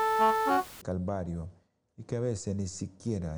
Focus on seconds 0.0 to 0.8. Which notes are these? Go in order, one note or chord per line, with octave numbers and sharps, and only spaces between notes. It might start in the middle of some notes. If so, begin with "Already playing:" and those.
Already playing: A4
A3
C#4 F#4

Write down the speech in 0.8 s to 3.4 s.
Calvario y que a veces ni siquiera